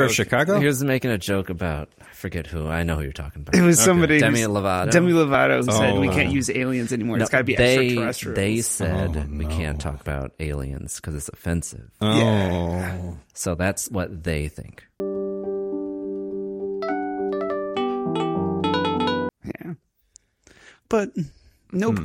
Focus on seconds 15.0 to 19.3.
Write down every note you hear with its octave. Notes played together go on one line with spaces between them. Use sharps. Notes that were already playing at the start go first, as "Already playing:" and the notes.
Already playing: G3 D4 G4 D5
G3
G4
D4
G3
G3
G4
E5
D4 F#5
G3
D5
E5
G3 D5
B3 G4
E3
A4
G4
F#2
D4 A4
B4
A4
B3
A4
B4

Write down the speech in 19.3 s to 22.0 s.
Yeah. But nope Hmm.